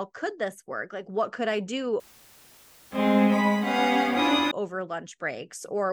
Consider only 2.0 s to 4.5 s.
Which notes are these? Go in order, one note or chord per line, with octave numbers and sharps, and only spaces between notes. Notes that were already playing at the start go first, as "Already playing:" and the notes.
G#3 A3 C4
G#3 B5
B3 C#4 G4 F5 F#5
C#4 D4 E4 F4 D#6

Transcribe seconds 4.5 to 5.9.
over lunch breaks or